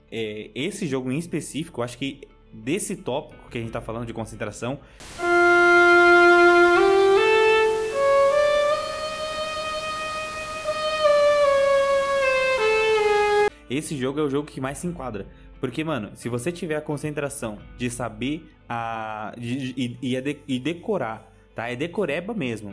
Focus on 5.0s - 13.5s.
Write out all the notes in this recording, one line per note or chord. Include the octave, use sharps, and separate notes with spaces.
F4
G4
A4
C#5
D5
D#5
D#5
D5
C#5
C5
A4
G#4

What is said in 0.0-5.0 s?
é, esse jogo em específico, acho que desse tópico que a gente tá falando de concentração,